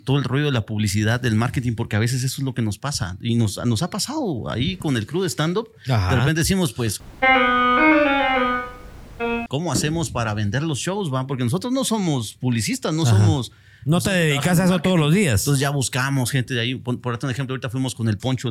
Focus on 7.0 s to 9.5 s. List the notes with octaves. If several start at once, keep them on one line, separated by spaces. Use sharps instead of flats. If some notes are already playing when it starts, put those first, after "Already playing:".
C4
B3
D#4
D4
C#4
C4
B3
A#3